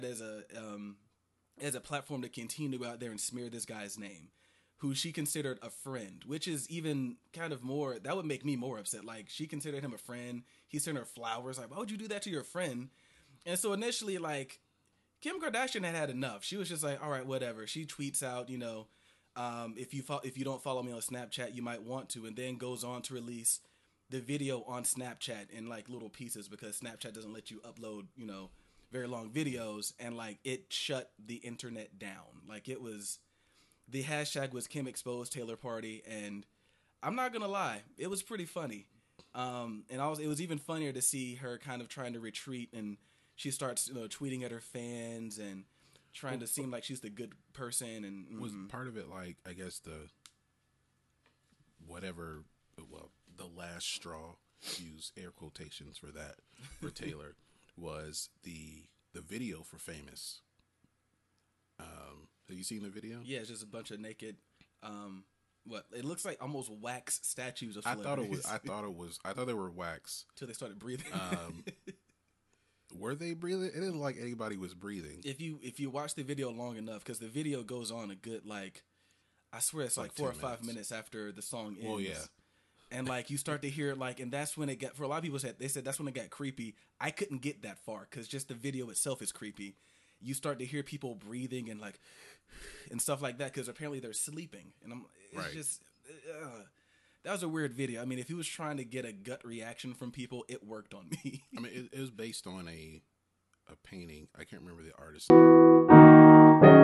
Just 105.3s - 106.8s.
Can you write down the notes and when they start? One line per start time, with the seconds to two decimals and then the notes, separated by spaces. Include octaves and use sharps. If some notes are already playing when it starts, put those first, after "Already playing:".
Already playing: E3 B3 F#4
105.88 D#3 A#3 D#4 F#4
106.61 D#3 F#3 C#4 G#4 D#5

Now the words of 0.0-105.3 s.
as a um, as a platform to continue to go out there and smear this guy's name, who she considered a friend, which is even kind of more. That would make me more upset. Like she considered him a friend. He sent her flowers. Like, why would you do that to your friend? And so initially, like Kim Kardashian had had enough. She was just like, all right, whatever. She tweets out, you know, um, if you fo- if you don't follow me on Snapchat, you might want to, and then goes on to release the video on Snapchat in like little pieces because Snapchat doesn't let you upload, you know, very long videos, and like it shut the internet down. Like it was, the hashtag was Kim exposed Taylor Party, and I'm not gonna lie, it was pretty funny. Um, and I was, it was even funnier to see her kind of trying to retreat, and she starts, you know, tweeting at her fans and trying to seem like she's the good person. And Was mm, part of it like I guess the whatever well the last straw use air quotations for that for Taylor was the the video for famous. Um, have you seen the video? yeah, it's just a bunch of naked. Um, what it looks like almost wax statues of. I thought it was. I thought it was. I thought they were wax. till they started breathing. Um, were they breathing? It didn't like anybody was breathing. if you if you watch the video long enough, because the video goes on a good like, I swear it's like, Like four or 10 five minutes. minutes after the song ends. Well, yeah. And like you start to hear like, and that's when it got for a lot of people said they said that's when it got creepy. I couldn't get that far because just the video itself is creepy. You start to hear people breathing and like, and stuff like that because apparently they're sleeping, and I'm it's Right. just. Uh, that was a weird video. I mean, if he was trying to get a gut reaction from people, it worked on me. I mean, it, it was based on a a painting. I can't remember the artist's